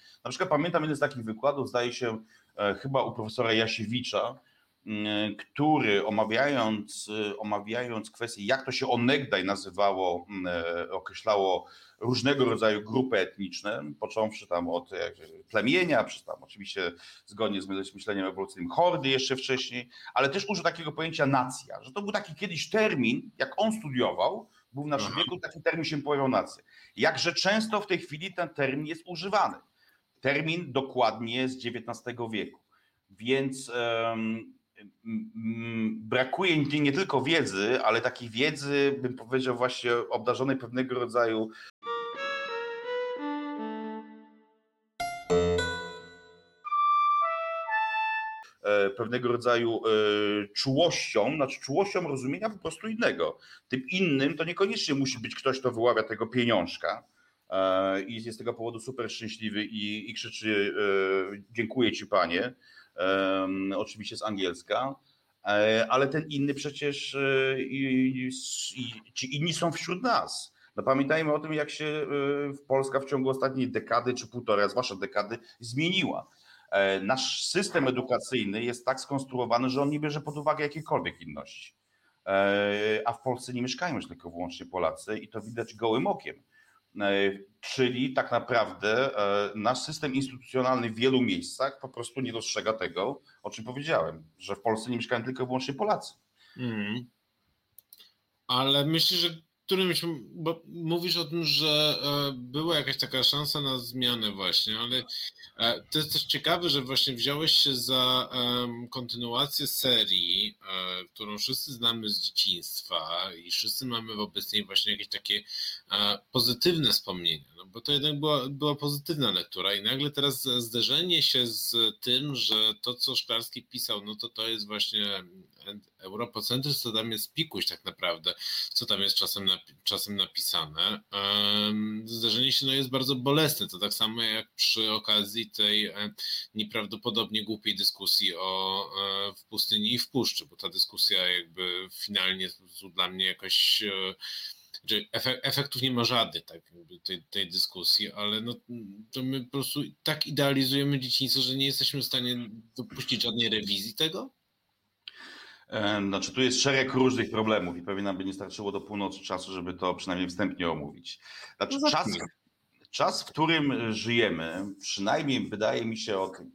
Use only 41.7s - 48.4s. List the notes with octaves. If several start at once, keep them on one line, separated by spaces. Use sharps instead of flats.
A#4 D6
C#5 E6
A#4
B4
D4
A3
F5
F2
B4
D6
E5
A5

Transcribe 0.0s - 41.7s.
Na przykład pamiętam jeden z takich wykładów, zdaje się e, chyba u profesora Jasiewicza, który omawiając, omawiając kwestię, jak to się onegdaj nazywało, określało różnego rodzaju grupy etniczne, począwszy tam od plemienia, przez tam oczywiście zgodnie z myśleniem ewolucyjnym hordy jeszcze wcześniej, ale też użył takiego pojęcia nacja, że to był taki kiedyś termin, jak on studiował, był w naszym wieku, taki termin się pojawiał nacja. Jakże często w tej chwili ten termin jest używany. Termin dokładnie z XIX wieku. Więc um, brakuje nie tylko wiedzy, ale takiej wiedzy, bym powiedział, właśnie obdarzonej pewnego rodzaju,